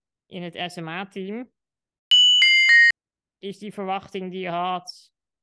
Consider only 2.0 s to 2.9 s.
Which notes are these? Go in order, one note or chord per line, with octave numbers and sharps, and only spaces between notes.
F#7
C7
A#6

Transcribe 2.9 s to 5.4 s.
Is die verwachting die je had,